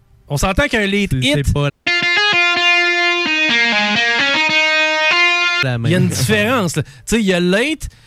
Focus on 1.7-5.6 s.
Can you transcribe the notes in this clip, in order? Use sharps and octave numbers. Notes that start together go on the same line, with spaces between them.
F4
F4
G#4
F4
F4
D#4
A#3
G#3
A#3
C#4
D#4
D#4
F4